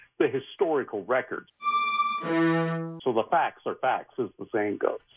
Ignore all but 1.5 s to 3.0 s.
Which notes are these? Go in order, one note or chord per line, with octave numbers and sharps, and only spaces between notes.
D6
E3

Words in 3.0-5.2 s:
So the facts are facts, as the saying goes.